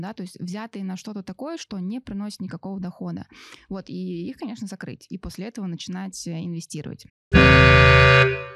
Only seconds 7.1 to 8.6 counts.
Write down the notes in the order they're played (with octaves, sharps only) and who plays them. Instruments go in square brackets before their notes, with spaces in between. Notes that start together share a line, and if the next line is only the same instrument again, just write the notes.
[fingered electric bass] D#1 F#3 C4 [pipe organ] C3 B4 C#5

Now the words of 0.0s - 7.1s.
да, то есть взятые на что-то такое, что не приносит никакого дохода. Вот, и их, конечно, закрыть, и после этого начинать э, инвестировать.